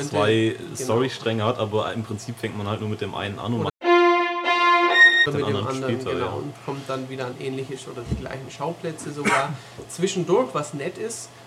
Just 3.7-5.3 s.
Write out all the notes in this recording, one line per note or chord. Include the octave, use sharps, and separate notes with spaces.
F4
F4
A#6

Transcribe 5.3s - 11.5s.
macht den anderen, anderen, später. genau, ja. und kommt dann wieder an ähnliche oder die gleichen Schauplätze sogar. Zwischendurch, was nett ist,